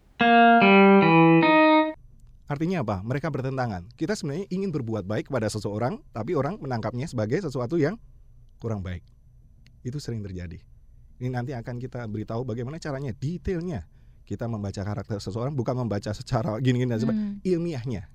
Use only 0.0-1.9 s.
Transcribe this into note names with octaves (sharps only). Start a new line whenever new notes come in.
A#3
G3
E3
D#4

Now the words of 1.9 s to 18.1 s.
Artinya apa? Mereka bertentangan. Kita sebenarnya ingin berbuat baik kepada seseorang, tapi orang menangkapnya sebagai sesuatu yang kurang baik. Itu sering terjadi. Ini nanti akan kita beritahu bagaimana caranya, detailnya. Kita membaca karakter seseorang bukan membaca secara gini-gini dan sebagainya Hmm. ilmiahnya.